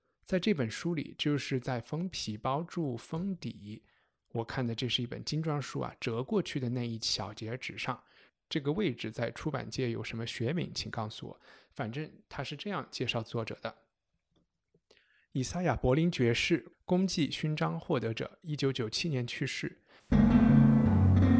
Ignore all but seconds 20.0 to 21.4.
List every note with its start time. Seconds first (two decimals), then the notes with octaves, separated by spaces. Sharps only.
20.12 F#1 G#3 A#3
20.30 A3 B3
20.49 C#3
20.85 F#2
21.16 B3
21.22 A#3 C4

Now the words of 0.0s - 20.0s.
在这本书里，就是在封皮包住封底，我看的这是一本精装书啊，折过去的那一小节纸上，这个位置在出版界有什么学名，请告诉我。反正他是这样介绍作者的：以赛亚·柏林爵士，功绩勋章获得者，一九九七年去世，